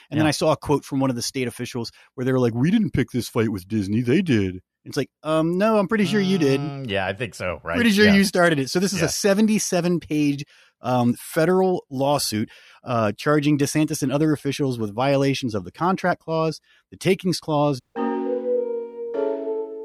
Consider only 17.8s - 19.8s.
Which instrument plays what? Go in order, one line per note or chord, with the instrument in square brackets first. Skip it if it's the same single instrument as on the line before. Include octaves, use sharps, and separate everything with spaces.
[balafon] A#3 C#4 F#4 [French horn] A#4
[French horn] B4
A#4
[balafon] C#4 E4 G#4 C#5 E5 [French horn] A4
[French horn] A4